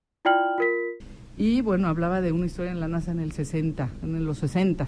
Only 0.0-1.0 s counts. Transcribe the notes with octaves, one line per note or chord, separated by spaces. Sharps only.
E4 F4 D5 G5 F6 F#7
F4 A#4 B6